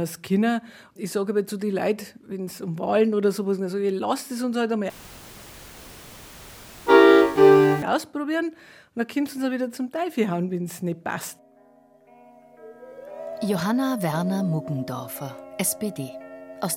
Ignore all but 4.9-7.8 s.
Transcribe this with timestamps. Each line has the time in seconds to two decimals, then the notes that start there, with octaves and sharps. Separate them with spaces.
6.87 C#4 E4 G4 A#4
7.36 D3 G4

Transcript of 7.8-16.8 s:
ausprobieren dann könnt ihr uns auch wieder zum Teufel hauen, wenn es nicht passt. Johanna Werner Muggendorfer, SPD, aus